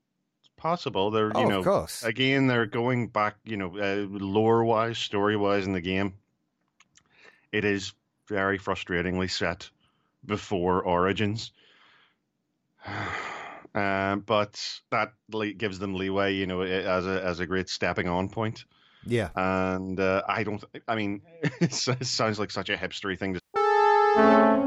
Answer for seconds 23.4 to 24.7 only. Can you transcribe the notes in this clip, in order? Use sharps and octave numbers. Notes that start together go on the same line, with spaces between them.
G#4 A4
A3 C4 C#4